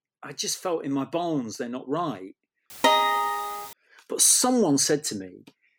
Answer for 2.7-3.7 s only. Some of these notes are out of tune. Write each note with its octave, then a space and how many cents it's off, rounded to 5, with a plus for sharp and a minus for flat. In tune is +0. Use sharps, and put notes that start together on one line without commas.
G#4 -25 D#5 +0 A#5 +0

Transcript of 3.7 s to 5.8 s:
But someone said to me,